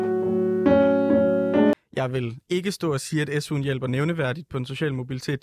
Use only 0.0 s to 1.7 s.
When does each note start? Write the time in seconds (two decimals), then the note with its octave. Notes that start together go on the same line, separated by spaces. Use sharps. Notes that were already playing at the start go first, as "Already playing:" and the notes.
Already playing: A2 F#3 F#4
0.22 A2 F#3
0.66 A2 F#3 C#4
1.10 A2 F#3 C#4
1.54 A2 G#3 D4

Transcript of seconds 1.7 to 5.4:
Jeg vil ikke stå og sige, at SU'en hjælper nævneværdigt på den sociale mobilitet.